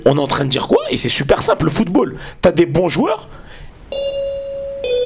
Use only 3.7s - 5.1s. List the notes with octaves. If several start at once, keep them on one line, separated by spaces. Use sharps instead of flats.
C#5
B4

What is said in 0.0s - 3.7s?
On est en train de dire quoi? Et c'est super simple. Le football, t'as des bons joueurs